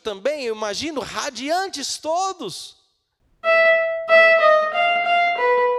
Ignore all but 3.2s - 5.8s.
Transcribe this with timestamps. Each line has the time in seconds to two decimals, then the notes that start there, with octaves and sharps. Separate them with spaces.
3.44 E5
4.09 E5
4.40 D#5
4.74 F5
5.06 F5
5.38 B4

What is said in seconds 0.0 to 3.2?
também, eu imagino, radiantes todos,